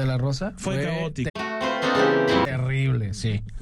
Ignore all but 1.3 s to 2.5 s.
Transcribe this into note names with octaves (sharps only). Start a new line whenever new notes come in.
A3 F#4
C4 F4 B4 C5
A#3 C4 D4 D#4 A4
C#3 E3 C4 G4
F2 A#2 G3 C4 E4 B5